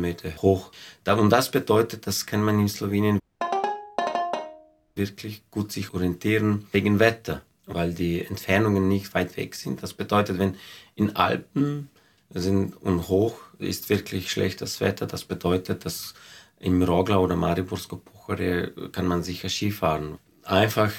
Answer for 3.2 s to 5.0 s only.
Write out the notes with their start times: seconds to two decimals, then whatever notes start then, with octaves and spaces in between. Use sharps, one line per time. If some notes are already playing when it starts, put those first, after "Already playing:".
3.41 F4
3.52 G4
3.64 G#4
3.98 F4
4.07 D#4
4.15 F4
4.33 D#4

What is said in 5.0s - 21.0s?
wirklich gut sich orientieren wegen Wetter weil die Entfernungen nicht weit weg sind. Das bedeutet, wenn in Alpen sind und hoch ist wirklich schlechtes Wetter, das bedeutet, dass im Rogla oder Mariborsko Puchere kann man sicher Skifahren. Einfach